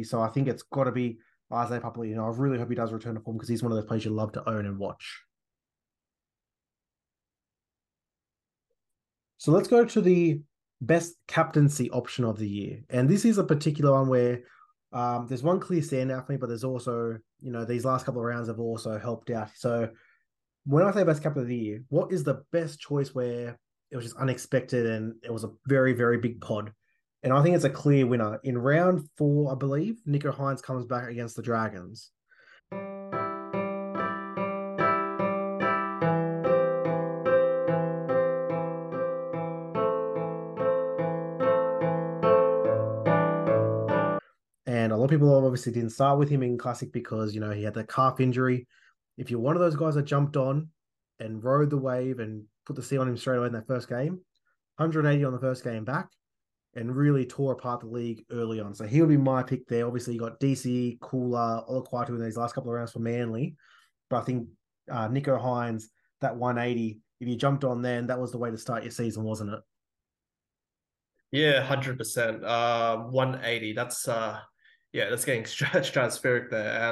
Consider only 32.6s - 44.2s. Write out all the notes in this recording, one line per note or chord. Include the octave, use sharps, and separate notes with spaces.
G3
E4 G4 D5
G3
E4 G4 D5
G3
E4 G4 D5
G3
E4 G4 D5
E3
C4 G4
E3
C4 G4
E3
C4 G4
E3
C4 G4
E3
A3 C4
E3
A3 C4
E3
A3 C4
E3
A3 C4
A2
E3 G3 D4
A2
E3 G3 D4